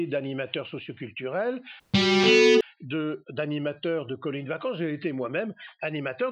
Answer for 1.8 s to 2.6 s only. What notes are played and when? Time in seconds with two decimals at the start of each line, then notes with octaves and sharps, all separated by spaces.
1.94 G3 F#4
2.23 B3 A4